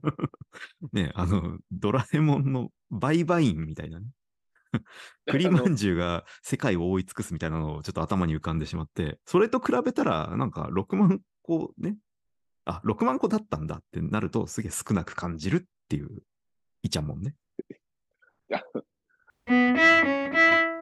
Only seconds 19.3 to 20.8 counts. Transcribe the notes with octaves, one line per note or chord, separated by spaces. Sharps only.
B3
E4
C#4
E4